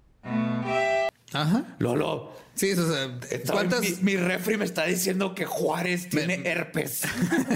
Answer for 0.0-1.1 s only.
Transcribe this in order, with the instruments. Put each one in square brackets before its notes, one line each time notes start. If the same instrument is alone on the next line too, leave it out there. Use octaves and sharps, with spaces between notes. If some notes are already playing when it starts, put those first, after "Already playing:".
[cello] B2 A3
G4 E5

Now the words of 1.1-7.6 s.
Ajá. Lolo, Sí, o sea, estoy- ¿cuántas? mi, mi refri me está diciendo que Juárez tiene herpes.